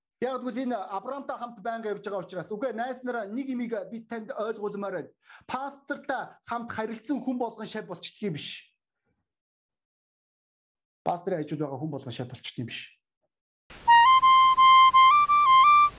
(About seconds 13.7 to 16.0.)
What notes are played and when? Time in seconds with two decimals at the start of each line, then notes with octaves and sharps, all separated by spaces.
13.88 A#5
14.05 C6
14.22 C6
14.57 C6
14.93 C6
15.11 D6
15.28 D6
15.46 C6
15.64 D6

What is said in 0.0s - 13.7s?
Яг тэгвэл энэ Авраамтай хамт байнга явж байгаа учраас үгүй найс нараа нэг имийг би танд ойлгуулмаар байна. Пастортай хамт харилцсан хүн болгон шав болчдгийг биш. Пасторын хажууд байгаа хүн болгон шав болчдгийг биш.